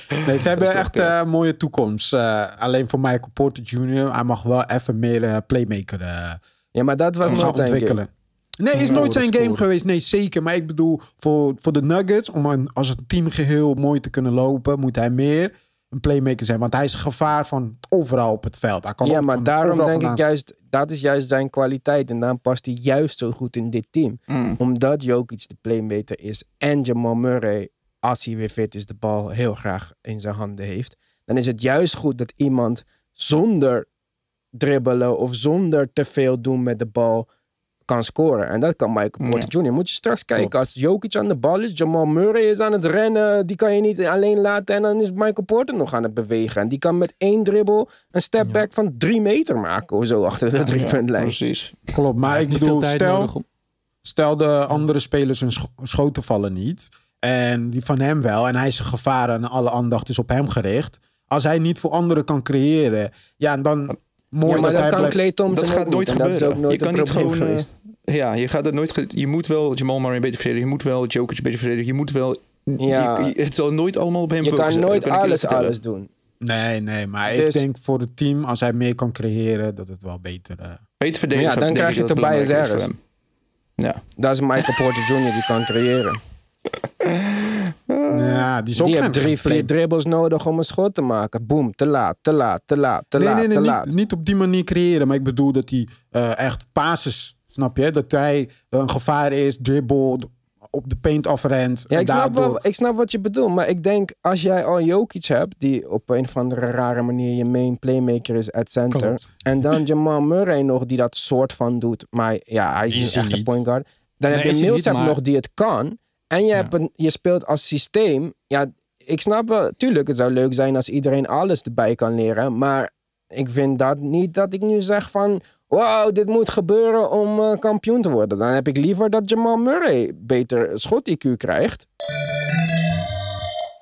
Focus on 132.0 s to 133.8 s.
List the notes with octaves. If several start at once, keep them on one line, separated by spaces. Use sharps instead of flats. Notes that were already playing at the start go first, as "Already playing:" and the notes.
Already playing: D5 E5
D3
D3
E3 F#5
F5
E3 E5
D#5 F5
G2
G2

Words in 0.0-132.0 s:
Nee, ze hebben echt een mooie toekomst. Eh, alleen voor Michael Porter Jr. Hij mag wel even meer eh, playmaker eh, Ja, maar dat was nooit ontwikkelen. game. Nee, is nooit zijn game geweest. Nee, zeker. Maar ik bedoel, voor, voor de Nuggets, om een, als een teamgeheel mooi te kunnen lopen, moet hij meer een playmaker zijn. Want hij is gevaar van overal op het veld. Hij kan Ja, maar van daarom denk ik juist, dat is juist zijn kwaliteit. En daarom past hij juist zo goed in dit team. Mm. Omdat Jokic de playmaker is en Jamal Murray, als hij weer fit is, de bal heel graag in zijn handen heeft. Dan is het juist goed dat iemand zonder dribbelen of zonder te veel doen met de bal kan scoren. En dat kan Michael Porter Jr. Moet je straks kijken. Klopt. Als Jokic aan de bal is, Jamal Murray is aan het rennen. Die kan je niet alleen laten. En dan is Michael Porter nog aan het bewegen. En die kan met één dribbel een step back van drie meter maken of zo achter de driepuntlijn. Precies. Klopt, maar ik niet bedoel, stel, stel de andere spelers hun scho- schoten vallen niet. En die van hem wel. En hij is een gevaar en alle aandacht is op hem gericht. Als hij niet voor anderen kan creëren. Ja, dan mooi ja, maar dat, kan blijft- Clay Thompson Dat gaat nooit niet. En dat is gebeuren. ook nooit je een kan niet probleem gewoon, eh, geweest. Ja, je gaat het nooit. Je moet wel Jamal Murray beter verdedigen. Je moet wel Jokic beter verdedigen. Je moet wel. Ja. je- je- het zal nooit allemaal op hem Je focussen. kan nooit dat je alles, alles doen. Nee, nee, maar Dus- ik denk voor het team, als hij meer kan creëren, dat het wel beter... eh, Beter verdedigen. Ja, dan krijg je dat Tobias Harris. Ja. Dat is Michael Porter Jr. die kan creëren. ja, die is ook Die heeft drie, vier dribbles nodig om een schot te maken. Boom, te laat, te laat, te laat, te Nee, laat, nee, nee, te niet, laat. niet op die manier creëren. Maar ik bedoel dat hij eh, echt passes, snap je? Dat hij een gevaar is, dribbel, op de paint afrent. Ja, en ik snap, daardoor- wel, ik snap wat je bedoelt. Maar ik denk, als jij al Jokic hebt... die op een of andere rare manier je main playmaker is at center... Klopt. en dan Jamal Murray nog die dat soort van doet... maar ja, hij is niet echt een point guard. Dan Nee, heb je Millsap maar- nog die het kan... en je, hebt een, je speelt als systeem... Ja, ik snap wel, tuurlijk, het zou leuk zijn als iedereen alles erbij kan leren... maar ik vind dat niet dat ik nu zeg van... Wow, dit moet gebeuren om eh, kampioen te worden. Dan heb ik liever dat Jamal Murray beter schot-IQ krijgt...